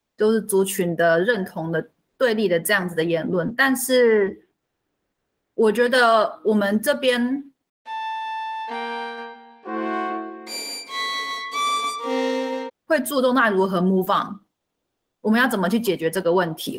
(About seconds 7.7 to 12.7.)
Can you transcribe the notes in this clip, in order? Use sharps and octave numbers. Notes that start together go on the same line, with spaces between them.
A5
A#3 G5
A3 E4 F#4 C5
D7
C#6 B6
D6
C4 A#4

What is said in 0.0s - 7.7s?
都是族群的认同的对立的这样子的言论，但是我觉得我们这边。